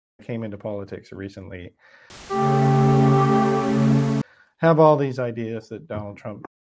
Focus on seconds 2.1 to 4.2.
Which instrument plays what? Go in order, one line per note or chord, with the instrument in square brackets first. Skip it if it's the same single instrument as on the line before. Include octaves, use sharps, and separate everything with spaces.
[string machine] C#3 A3 [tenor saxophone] G4